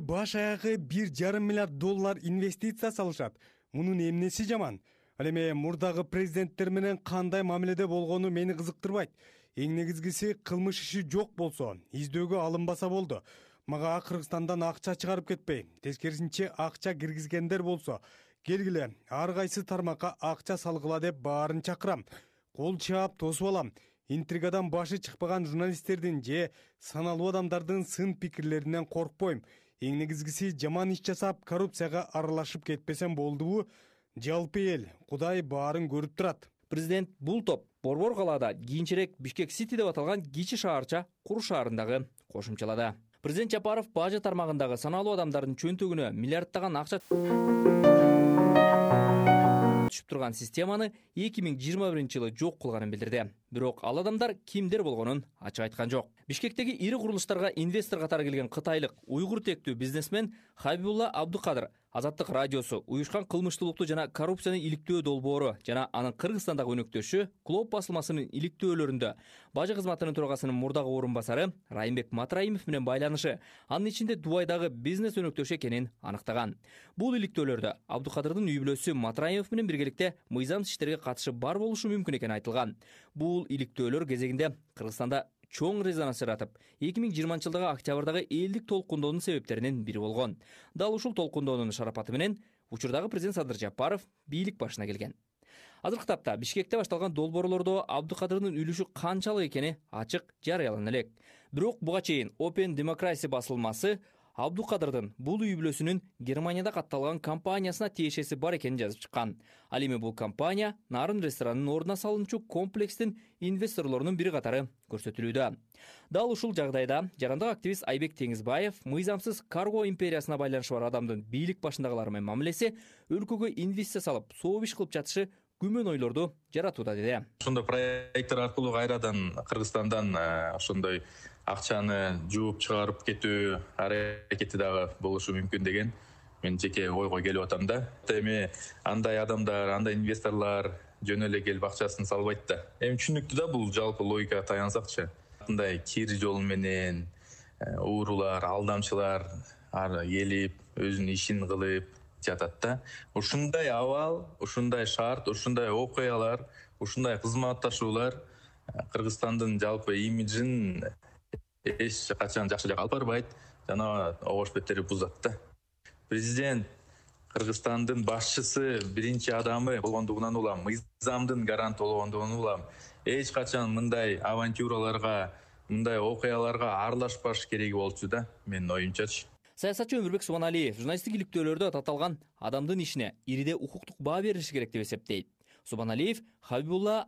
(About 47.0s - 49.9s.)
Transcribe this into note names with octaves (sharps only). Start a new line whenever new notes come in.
F3
A#3
A#3
F3
D3 D5
D3
D3
F#3
F#3 D#5
F#3
B2
F#3
D4 F#5
B2
A#3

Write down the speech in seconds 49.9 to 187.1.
түшүп турган системаны эки миң жыйырма биринчи жылы жок кылганын билдирди бирок ал адамдар кимдер болгонун ачык айткан жок. Бишкектеги ири курулуштарга инвестор катары келген кытайлык уйгур тектүү бизнесмен хабибулла абдыкадыр азаттык радиосу уюшкан кылмыштуулукту жана коррупцияны иликтөө долбоору жана анын кыргызстандагы өнөктөшү клоп басылмасынын иликтөөлөрүндө бажы кызматынын төрагасынын мурдагы орун басары райымбек матраимов менен байланышы анын ичинде дубайдагы бизнес өнөктөшү экенин аныктаган. Бул иликтөөлөрдө абдыкадырдын үй бүлөсү матраимов менен биргеликте мыйзамсыз иштерге катышы бар болушу мүмкүн экени айтылган. Бул иликтөөлөр кезегинде кыргызстанда чоң резонанс жаратып эки миң жыйырманчы жылдагы октябрдагы элдик толкундоонун себептеринин бири болгон. Дал ушул толкундоонун шарапаты менен учурдагы президент садыр жапаров бийлик башына келген. Азыркы тапта бишкекте башталган долбоорлордо абдыкадырдын үлүшү канчалык экени ачык жарыялана элек. Бирок буга чейин опен демокраси басылмасы абдукадырдын бул үй бүлөсүнүн германияда катталган компаниясына тиешеси бар экенин жазып чыккан. Ал эми бул компания нарын ресторанынын ордуна салынчу комплекстин инвесторлорунун бири катары көрсөтүлүүдө. Дал ушул жагдайда жарандык активист айбек теңизбаев мыйзамсыз карго империясына байланышы бар адамдын бийлик башындагылар менен мамилеси өлкөгө инвестиция салып сооп иш кылып жатышы күмөн ойлорду жаратууда деди. Ошондой проекттер аркылуу кайрадан кыргызстандан э, ошондой акчаны жууп чыгарып кетүү аракети дагы болушу мүмкүн деген мен жеке ойго келип атам да. Эми андай адамдар андай инвесторлор жөн эле келип акчасын салбайт да. Эми түшүнүктүү да бул жалпы логикага таянсакчы. Мындай кир жол менен э, уурулар алдамчылар келип өзүнүн ишин кылып жатат да. Ушундай абал ушундай шарт ушундай окуялар ушундай кызматташуулар кыргызстандын жалпы имиджин эч качан жакшы жакка алып барбайт жана обош беттерди бузат да. Президент кыргызстандын башчысы биринчи адамы болгондугунан улам мыйзамдын гаранты болгондугунан улам эч качан мындай авантюраларга мындай окуяларга аралашпаш кереги болчу да менин оюмчачы саясатчы өмүрбек субаналиев журналисттик иликтөөлөрдө таталган адамдын ишине ириде укуктук баа берилиши керек деп эсептейт. Субаналиев хабибулла